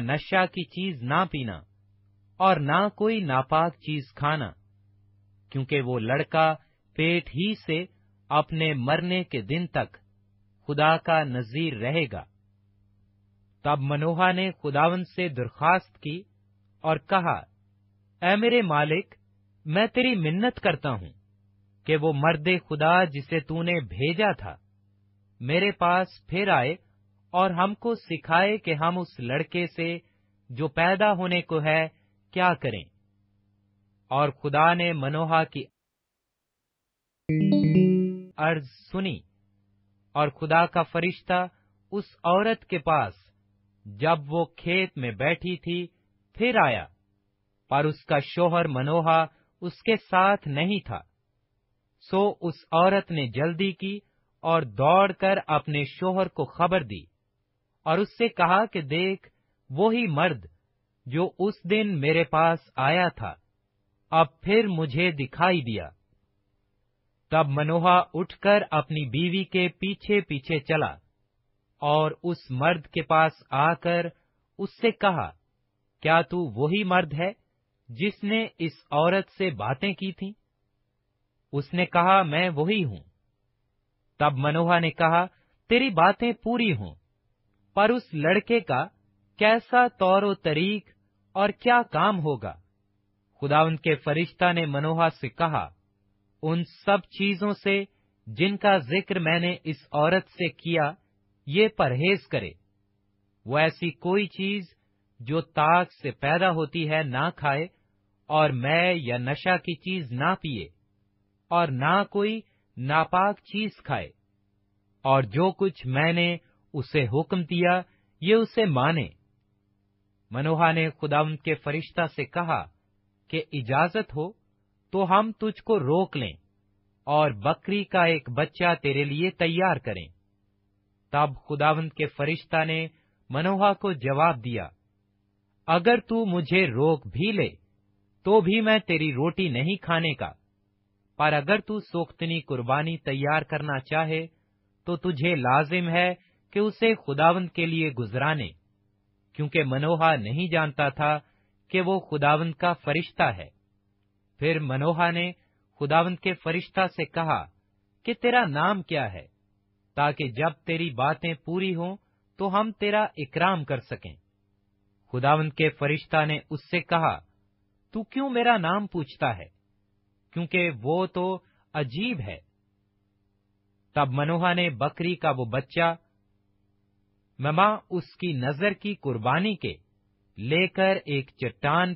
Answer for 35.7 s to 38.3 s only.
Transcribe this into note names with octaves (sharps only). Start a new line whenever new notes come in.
D#3
G3
D4
D#3
F#3